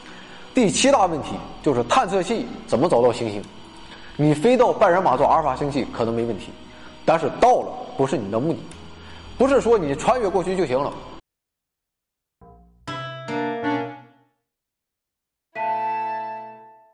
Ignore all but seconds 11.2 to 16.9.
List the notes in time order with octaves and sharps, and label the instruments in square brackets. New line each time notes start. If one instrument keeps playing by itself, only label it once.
[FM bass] A#1
[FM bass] C3 [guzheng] E4
[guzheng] A#3 [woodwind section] D4
[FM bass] B2 [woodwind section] C#4 D4
[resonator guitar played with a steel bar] B2 A3 [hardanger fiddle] E4 A5 [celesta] F5 B6 D#7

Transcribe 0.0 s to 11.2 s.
第七大问题就是探测器怎么找到行星？你飞到半人马座阿尔法星系可能没问题，但是到了不是你的目的，不是说你穿越过去就行了。